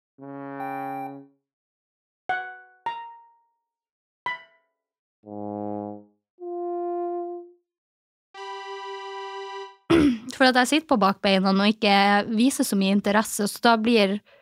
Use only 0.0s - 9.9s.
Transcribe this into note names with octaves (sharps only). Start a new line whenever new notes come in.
C#3
G5
F#5
A#5
B5
G#2
F4
G4 B5